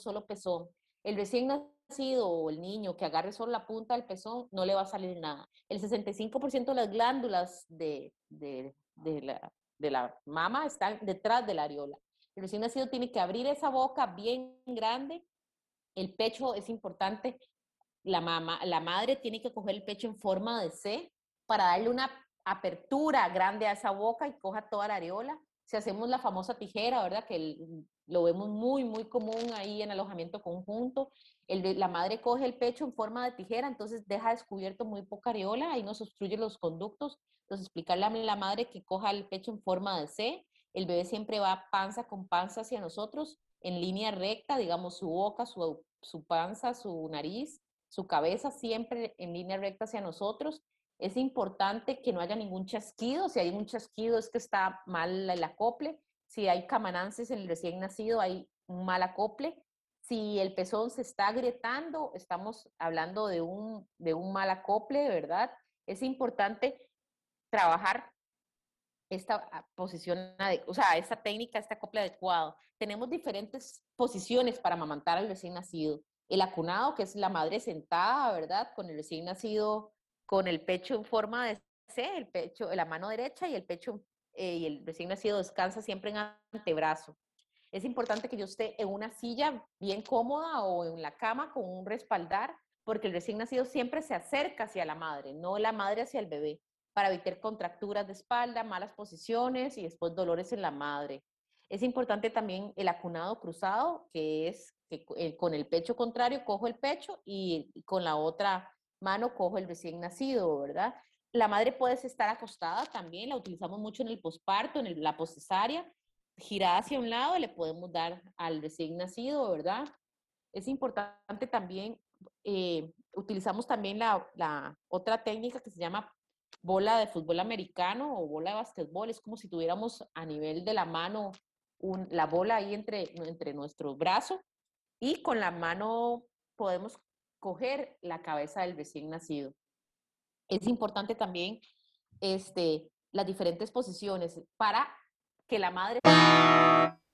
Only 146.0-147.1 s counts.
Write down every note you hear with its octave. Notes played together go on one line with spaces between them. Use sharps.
B2 E3 D#4